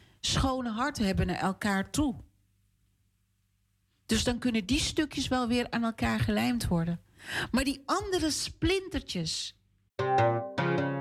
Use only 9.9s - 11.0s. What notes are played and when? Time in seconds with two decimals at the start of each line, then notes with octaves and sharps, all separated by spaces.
9.99 C3
10.18 A#2
10.58 C#3 F3
10.78 C#3